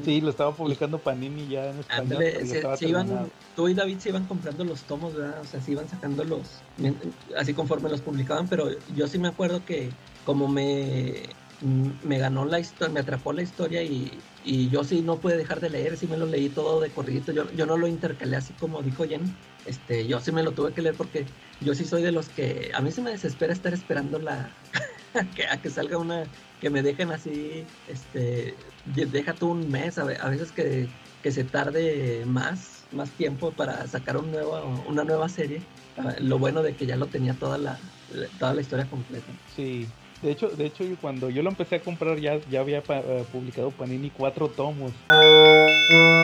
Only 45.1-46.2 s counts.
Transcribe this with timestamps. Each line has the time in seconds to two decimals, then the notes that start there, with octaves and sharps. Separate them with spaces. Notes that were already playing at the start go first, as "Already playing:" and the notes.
Already playing: D#3 F#6
45.22 C#7
45.45 C#7
45.68 E7
45.90 E3 C#7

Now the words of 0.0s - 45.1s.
Sí, lo estaba publicando Panini ya en español. Ándale, se- se iban, tú y David se iban comprando los tomos, ¿verdad? O sea, se iban sacando los, así conforme los publicaban, pero yo sí me acuerdo que como me, me ganó la historia, me atrapó la historia y, y yo sí no pude dejar de leer, sí me lo leí todo de corridito, yo, yo no lo intercalé así como dijo Jen, este, yo sí me lo tuve que leer porque yo sí soy de los que, a mí se me desespera estar esperando la, que, a que salga una, que me dejen así, este, de- deja tú un mes, a, a veces que, que se tarde más, más tiempo para sacar un nuevo, una nueva serie. Ah, Lo bueno de que ya lo tenía toda la, toda la historia completa. Sí. De hecho, de hecho, cuando yo lo empecé a comprar ya, ya había pa- eh, publicado Panini cuatro tomos.